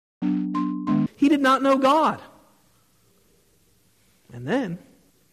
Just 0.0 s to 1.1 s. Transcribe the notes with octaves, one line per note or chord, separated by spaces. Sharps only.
F#3 B3 D4
F#3 B3 D4 C6
D#3 G#3 B3 D4 C6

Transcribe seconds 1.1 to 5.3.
He did not know God. And then,